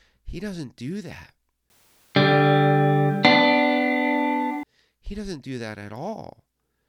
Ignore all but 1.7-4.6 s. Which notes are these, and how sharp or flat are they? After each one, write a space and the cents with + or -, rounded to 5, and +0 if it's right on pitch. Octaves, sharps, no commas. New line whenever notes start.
D3 -15 G3 +0
B3 +25 D4 +0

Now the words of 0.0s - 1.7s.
He doesn't do that.